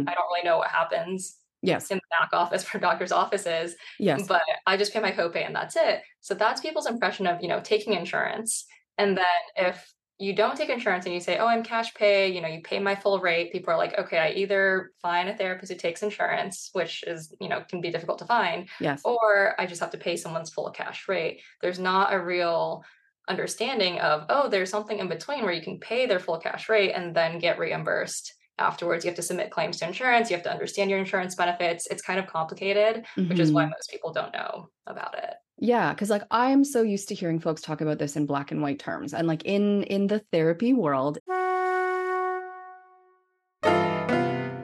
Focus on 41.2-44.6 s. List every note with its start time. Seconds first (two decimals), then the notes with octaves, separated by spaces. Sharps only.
41.27 F#4
43.63 G2 E3 F4 A4 D#5
44.09 C3 B3 F4